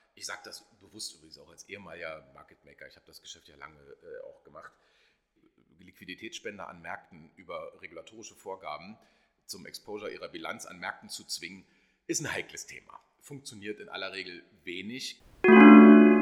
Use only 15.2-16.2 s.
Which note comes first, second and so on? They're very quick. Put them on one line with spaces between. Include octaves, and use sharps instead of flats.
F#4 A3 F4 C#4 D4